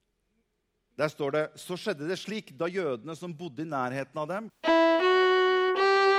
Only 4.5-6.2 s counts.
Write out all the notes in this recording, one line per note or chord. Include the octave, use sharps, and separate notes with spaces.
E4
F#4
G4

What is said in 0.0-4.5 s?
Der står det Så skjedde det slik da jødene som bodde i nærheten av dem,